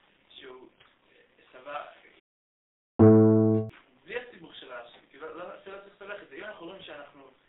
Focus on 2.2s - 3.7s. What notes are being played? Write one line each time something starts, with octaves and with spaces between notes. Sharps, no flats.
A2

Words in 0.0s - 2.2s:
שהוא אה, סבא,